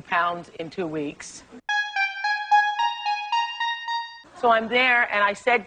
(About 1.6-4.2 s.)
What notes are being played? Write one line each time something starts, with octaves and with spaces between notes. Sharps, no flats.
G#5
G5
G#5
G#5
A#5
G#5
A#5
A#5
A#5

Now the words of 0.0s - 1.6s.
pounds in two weeks.